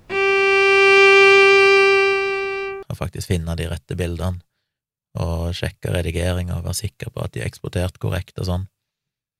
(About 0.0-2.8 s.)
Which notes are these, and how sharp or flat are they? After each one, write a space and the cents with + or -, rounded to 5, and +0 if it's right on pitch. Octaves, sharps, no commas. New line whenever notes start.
G4 +0